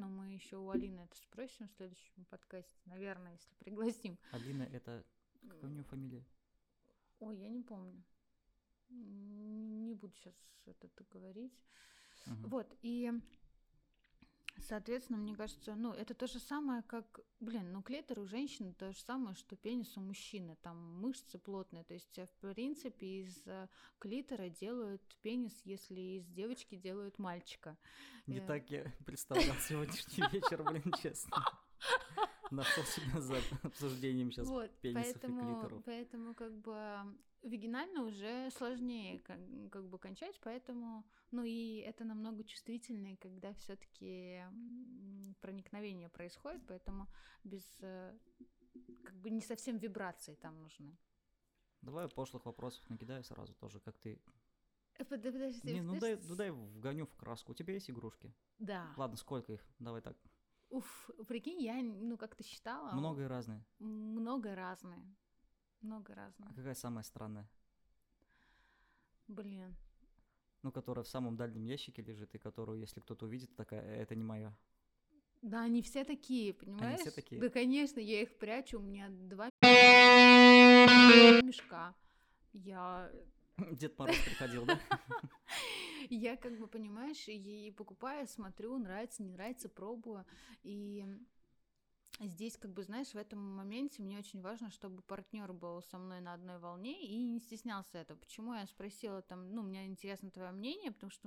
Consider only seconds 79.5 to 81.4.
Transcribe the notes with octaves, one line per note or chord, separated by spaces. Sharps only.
B3
B3
A#3